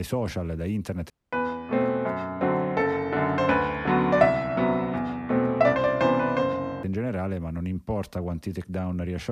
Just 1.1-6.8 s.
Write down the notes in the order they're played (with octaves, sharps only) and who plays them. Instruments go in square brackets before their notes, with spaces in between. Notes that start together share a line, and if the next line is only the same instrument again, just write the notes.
[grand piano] E2 B4
B2 A3 C4
F#2
D3 F#3 C4
F#1 A4
F#2 D3
C5
D2 B4
D3 F#3 B3
D5
C2 E5
C3 F#3 B3
E2
B2 A3 C4
E5
C2 D5
C5
D5
C3 E3 B3 C5
B4
F#1 C5